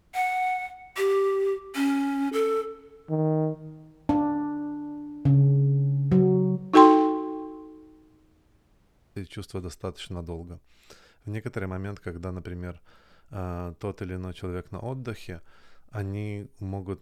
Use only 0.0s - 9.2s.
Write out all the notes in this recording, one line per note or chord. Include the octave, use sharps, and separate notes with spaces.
F#5
G4
C#4
A4
D#3
D4
C#3
F#3
D#4 F#4 A4 G5 C6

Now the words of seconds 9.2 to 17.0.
эти чувства достаточно долго. В некоторый момент, когда, например, э, тот или иной человек на отдыхе, они могут